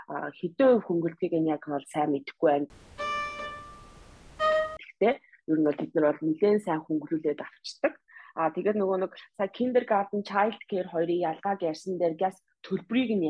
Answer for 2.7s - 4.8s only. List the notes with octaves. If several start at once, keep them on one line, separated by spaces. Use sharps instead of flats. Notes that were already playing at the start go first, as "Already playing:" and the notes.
D5
D#5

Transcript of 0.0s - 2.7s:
хэдэн хөнгөлтийг нь яг бол сайн мэдэхгүй байна.